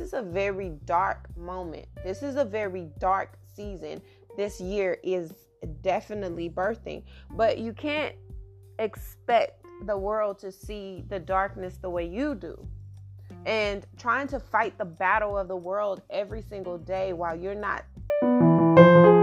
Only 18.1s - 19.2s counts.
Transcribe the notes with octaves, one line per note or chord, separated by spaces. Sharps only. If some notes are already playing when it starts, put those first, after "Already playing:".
Already playing: D5
B3
E3
E3
F3 C5
F3
G#4